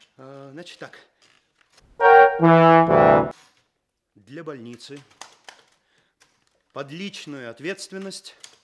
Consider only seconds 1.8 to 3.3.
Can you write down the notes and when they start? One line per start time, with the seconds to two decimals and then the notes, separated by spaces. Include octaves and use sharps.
2.01 A#4 C#5 F#5 G5
2.42 E3
2.89 D2 G2 C3 E3